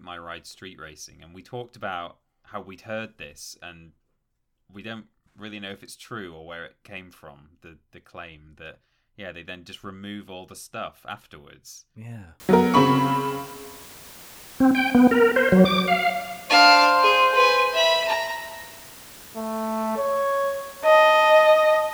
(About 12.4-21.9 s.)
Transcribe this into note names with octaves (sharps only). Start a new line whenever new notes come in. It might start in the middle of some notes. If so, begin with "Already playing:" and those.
F#3 B3 A#4
C#3 C4 B5 C#6
C4
G5
B3
A#4
C5
F#3
D6
F5
D4 C5 F5
G#4
B4 G#5
E5 B5
A#5
A3
C#5
D#5 A5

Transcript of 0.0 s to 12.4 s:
My Ride Street Racing, and we talked about how we'd heard this, and we don't really know if it's true or where it came from. The the claim that yeah, they then just remove all the stuff afterwards. Yeah.